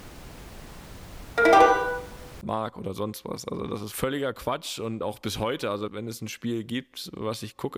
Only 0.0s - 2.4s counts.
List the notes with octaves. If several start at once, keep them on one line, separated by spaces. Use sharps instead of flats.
A#3
E4
G4
B4